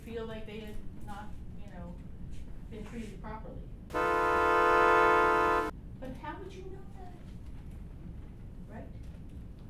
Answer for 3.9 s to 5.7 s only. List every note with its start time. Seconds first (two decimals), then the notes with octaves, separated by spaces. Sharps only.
3.94 D#4 F4 A4 B4